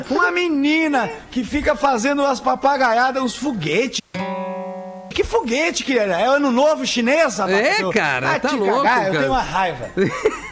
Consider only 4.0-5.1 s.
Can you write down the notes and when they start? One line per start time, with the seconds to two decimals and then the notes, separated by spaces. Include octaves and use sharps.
4.14 F#3 G3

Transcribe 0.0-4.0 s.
Uma menina que fica fazendo umas papagaiadas, uns foguetes.